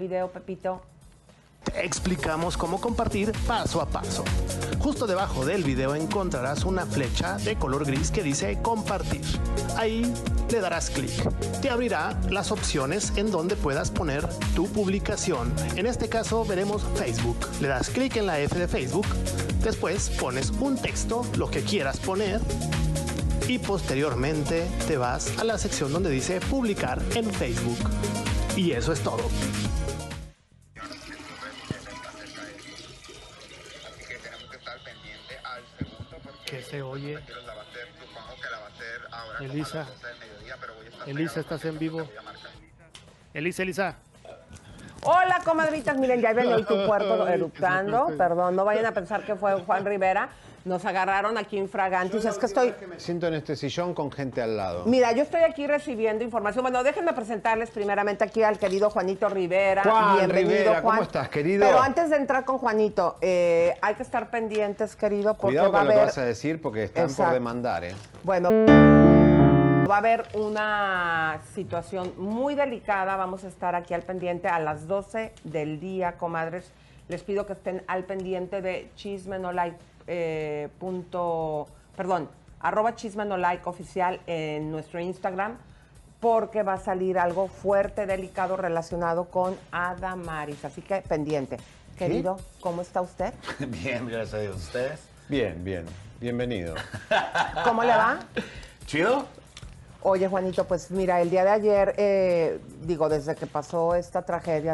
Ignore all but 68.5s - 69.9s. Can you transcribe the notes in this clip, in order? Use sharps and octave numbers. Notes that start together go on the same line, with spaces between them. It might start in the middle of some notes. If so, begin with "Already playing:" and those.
Already playing: A3
D2 D4
F3
C#3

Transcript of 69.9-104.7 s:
va a haber una situación muy delicada. Vamos a estar aquí al pendiente a las 12 del día, comadres. Les pido que estén al pendiente de chismenolike. eh, punto, perdón, arroba chismenolike oficial en nuestro Instagram porque va a salir algo fuerte, delicado relacionado con Adamaris. Así que pendiente. Querido, ¿cómo está usted? Bien, gracias a Dios. ¿Ustedes? Bien, bien. Bienvenido. ¿Cómo le va? ¿Chido? Oye, Juanito, pues mira, el día de ayer, eh, digo, desde que pasó esta tragedia